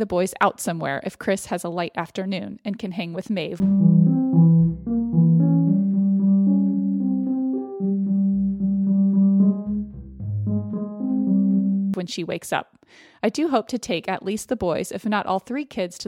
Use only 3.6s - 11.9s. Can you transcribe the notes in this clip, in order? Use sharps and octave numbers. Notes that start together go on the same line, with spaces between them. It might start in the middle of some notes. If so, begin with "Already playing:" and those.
Already playing: G3
E3
C4
E3
C2
A#3
E3
C#4
G3
G3
G3
C#4
G3
C4
C4
G4
G3
G3
C2
G3
G3
G3
G#3
C2
C2
G#2
G#3
G#3
C4
G3
G3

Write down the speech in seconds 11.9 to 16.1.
when she wakes up. I do hope to take at least the boys, if not all three kids, to